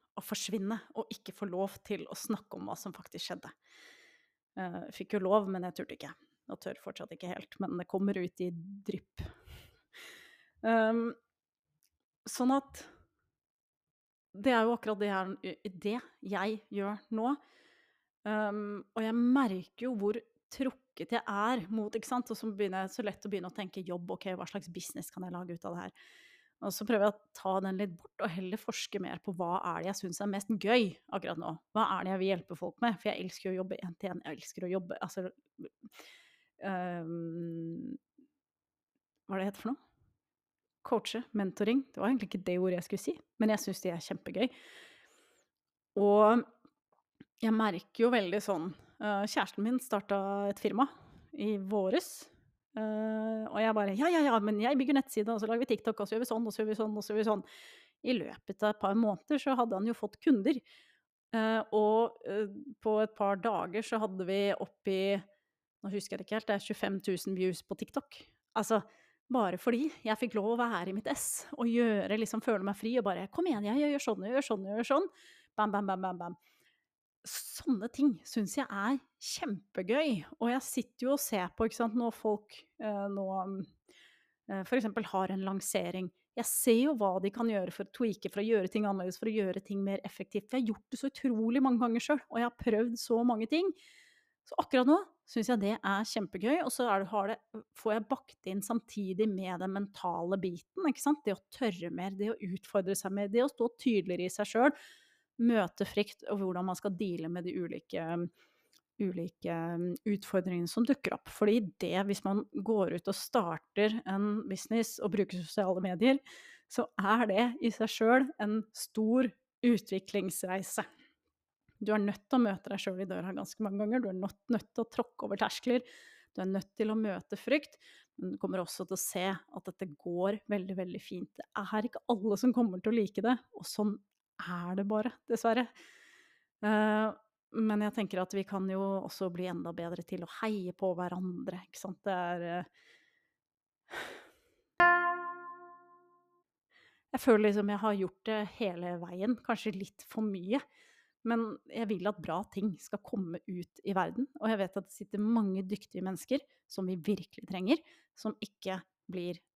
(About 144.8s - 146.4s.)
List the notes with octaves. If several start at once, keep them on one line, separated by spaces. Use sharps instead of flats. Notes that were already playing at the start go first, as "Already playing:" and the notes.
Already playing: F4